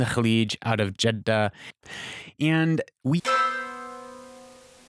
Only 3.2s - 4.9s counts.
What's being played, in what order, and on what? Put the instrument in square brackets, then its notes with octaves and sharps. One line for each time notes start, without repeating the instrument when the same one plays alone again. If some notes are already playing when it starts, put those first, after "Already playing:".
[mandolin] B3 C5 E6 G6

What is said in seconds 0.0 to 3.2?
the Khalij out of Jeddah. And we